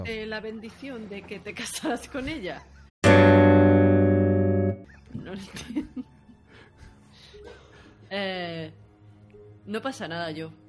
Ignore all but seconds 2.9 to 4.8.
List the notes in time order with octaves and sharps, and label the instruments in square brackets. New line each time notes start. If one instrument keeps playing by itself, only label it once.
[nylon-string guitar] G2 F#3 B3 D4